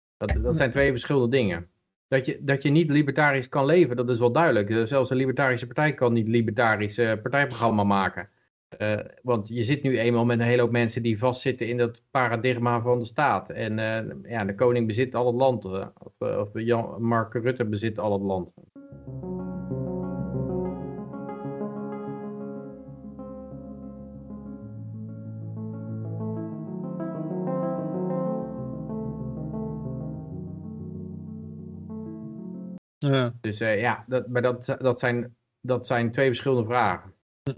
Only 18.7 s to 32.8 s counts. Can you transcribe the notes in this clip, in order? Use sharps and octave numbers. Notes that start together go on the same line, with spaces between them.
C#4
C#2
C3
F#3
C#4
C#2
C3
F#3
C#4
C#2
C3
F#3
G#4
C#3
G#3
C#4
G#4
C#3
G#3
C#4
G#4
C#3
G#3
C#4
C4
C#2
C#3
G#3
C4
C#2
C#3
G#3
C4
C#2
C#3
G#3
C#4
A2
E3
A3
C#4
A2
E3
A3
C#4
A2
E3
A3
E4
D#3
F#3
C4
E4
D#3
F#3
C4
E4
D#3
F#3
C4
A3
C#2
C3
D#3
A3
C#2
C3
D#3
A3
C#2
C3
D#3
F#2
F#2
D#3
A3
F#2
F#2
D#3
A3
F#2
F#2
D#3
A3
E4
C#3
F#3
C4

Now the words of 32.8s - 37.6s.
Ja. Dus ja, dat, maar dat, dat, zijn, dat zijn twee verschillende vragen.